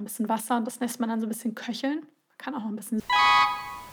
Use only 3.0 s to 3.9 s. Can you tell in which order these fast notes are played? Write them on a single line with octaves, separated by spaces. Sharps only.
B5 G#5 D#6 C#6